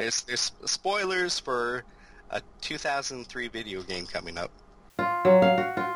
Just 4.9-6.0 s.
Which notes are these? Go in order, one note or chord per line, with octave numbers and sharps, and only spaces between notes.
F4
F#3
F5
F#4
F4